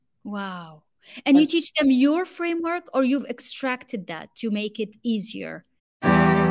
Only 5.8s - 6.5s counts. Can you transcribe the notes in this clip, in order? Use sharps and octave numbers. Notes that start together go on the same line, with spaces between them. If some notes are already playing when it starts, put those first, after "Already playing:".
E2 E3 G3 G4